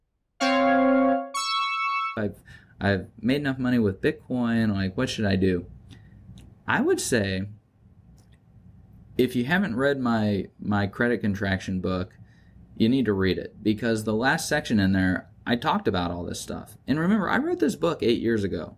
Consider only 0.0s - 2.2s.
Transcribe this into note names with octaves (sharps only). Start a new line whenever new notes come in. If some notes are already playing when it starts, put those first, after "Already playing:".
C4 C#5 F5
C#6 E6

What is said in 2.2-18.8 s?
I've I've made enough money with Bitcoin, like what should I do? I would say if you haven't read my my credit contraction book, you need to read it because the last section in there, I talked about all this stuff. And remember, I wrote this book eight years ago,